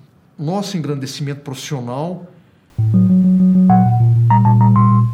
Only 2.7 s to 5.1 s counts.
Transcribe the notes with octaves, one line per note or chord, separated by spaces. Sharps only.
A2
F#3
F#3
F#3
F#3
F#3
A#2 F#5
A#2
A#2
A#2
G3 A#5
A#2 A5
G3 A#5
A#2 C6
A#2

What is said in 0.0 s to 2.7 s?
nosso engrandecimento profissional